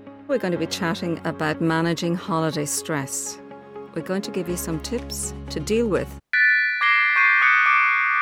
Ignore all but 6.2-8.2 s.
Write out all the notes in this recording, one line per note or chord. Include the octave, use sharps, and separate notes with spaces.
F#6 A6 B6 D7
D6 G#6 A#6 C7 D7 G7
C#6 G6 C7 D#7
D6 D#6 F#6 C#7
D6 D7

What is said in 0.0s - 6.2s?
We're going to be chatting about managing holiday stress. We're going to give you some tips to deal with